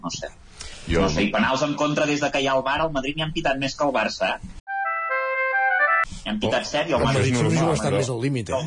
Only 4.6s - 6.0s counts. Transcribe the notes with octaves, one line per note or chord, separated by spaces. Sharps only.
G5
E5
C5
C5
G5
F#5
D5
E5